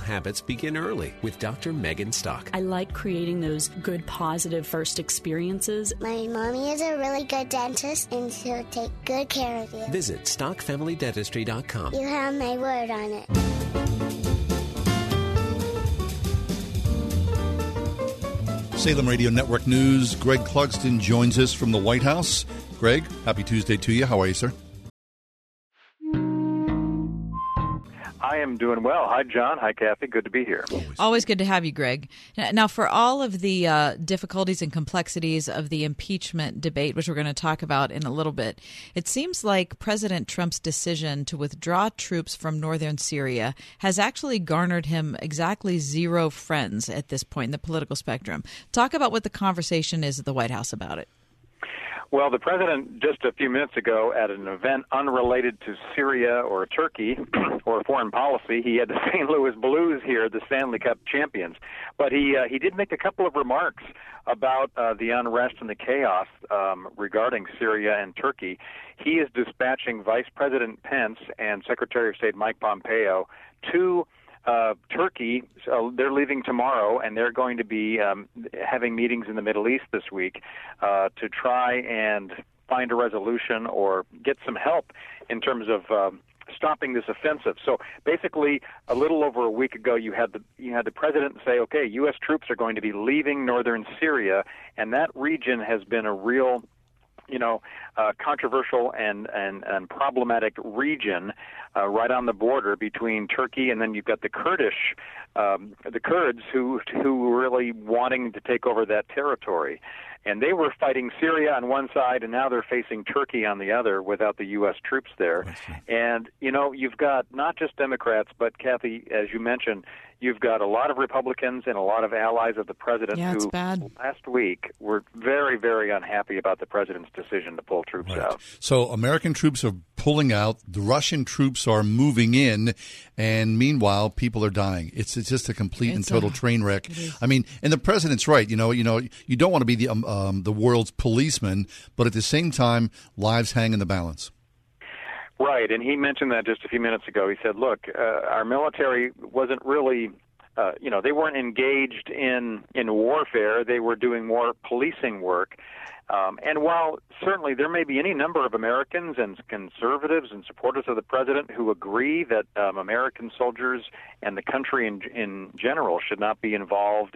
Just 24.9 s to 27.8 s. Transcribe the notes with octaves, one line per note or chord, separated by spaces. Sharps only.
D#4
C3 F#3
A1 E3
C6
E1 A2 D#3